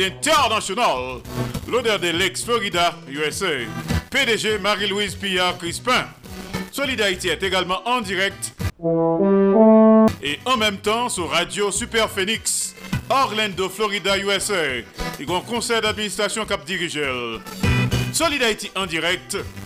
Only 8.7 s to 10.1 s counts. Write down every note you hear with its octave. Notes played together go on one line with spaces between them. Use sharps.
E3
G3
A3